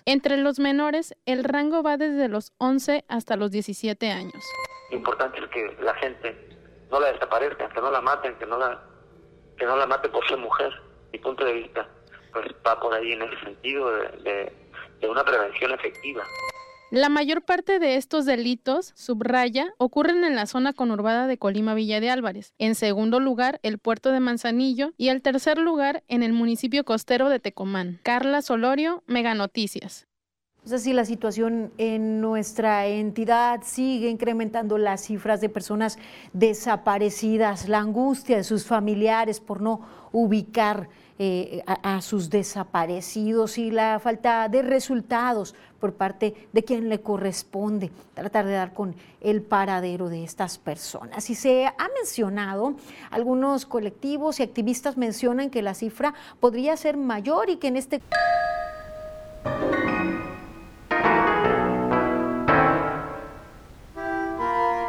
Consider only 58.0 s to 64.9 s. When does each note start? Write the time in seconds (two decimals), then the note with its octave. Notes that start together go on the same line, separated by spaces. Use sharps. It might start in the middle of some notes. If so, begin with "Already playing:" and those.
58.12 D#5 F5 G#6
59.45 F#1 D#5 D6 A6
59.59 C4 C#4 D#4 E4 F#4 C5
59.72 C#6 F#6 A#6 C7
59.84 F#2 A2 E3 F#5 D#6 D#7
60.91 D#4 F4 A#4
61.04 E3 A3 A#3 F#4 A#4 B4
61.27 G#4
61.44 B1 A4
61.91 B2 E4
62.48 D3 D#3 C4 C#4 E4 A4
63.96 E4 G4
64.39 A#3 F4 A#4 B5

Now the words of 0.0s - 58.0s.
Entre los menores, el rango va desde los 11 hasta los 17 años. Importante es que la gente no la desaparezca, que no la maten, que no la, que no la mate por ser mujer. Mi punto de vista pues va por ahí en ese sentido de, de una prevención efectiva. La mayor parte de estos delitos, subraya, ocurren en la zona conurbada de Colima Villa de Álvarez. En segundo lugar, el puerto de Manzanillo y el tercer lugar en el municipio costero de Tecomán. Carla Solorio, Mega Noticias. Es así, la situación en nuestra entidad sigue incrementando las cifras de personas desaparecidas, la angustia de sus familiares por no ubicar eh, a, sus desaparecidos y la falta de resultados por parte de quien le corresponde tratar de dar con el paradero de estas personas. Y se ha mencionado, algunos colectivos y activistas mencionan que la cifra podría ser mayor y que en este